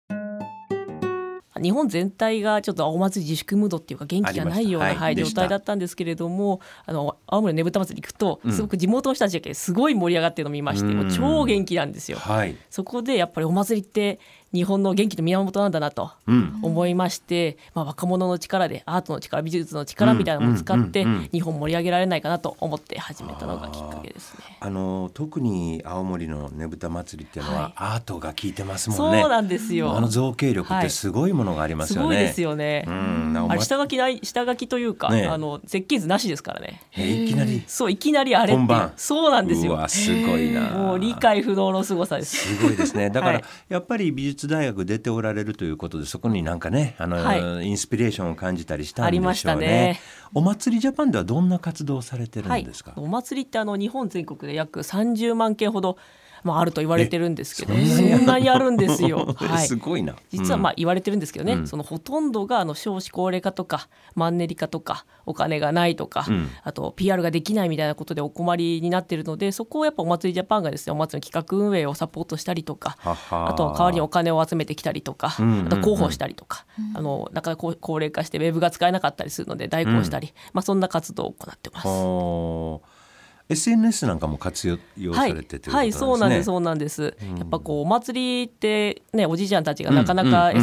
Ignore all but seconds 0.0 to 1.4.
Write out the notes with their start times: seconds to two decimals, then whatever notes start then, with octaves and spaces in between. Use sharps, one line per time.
0.10 G#3
0.40 A5
0.70 G4
0.88 D#2
1.02 F#4